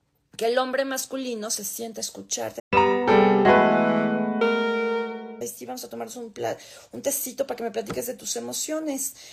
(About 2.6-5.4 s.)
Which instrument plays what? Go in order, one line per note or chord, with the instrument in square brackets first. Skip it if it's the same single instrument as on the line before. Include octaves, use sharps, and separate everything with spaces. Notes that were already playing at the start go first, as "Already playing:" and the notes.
[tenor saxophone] G3 [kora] B3 [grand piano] A#5 E7
[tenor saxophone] C3 [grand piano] G3 G#4 A4 [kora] G5
[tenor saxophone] E3 [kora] G#3 A3 [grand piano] F#4 B4
[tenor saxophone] A#4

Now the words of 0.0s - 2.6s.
que el hombre masculino se sienta a escucharte.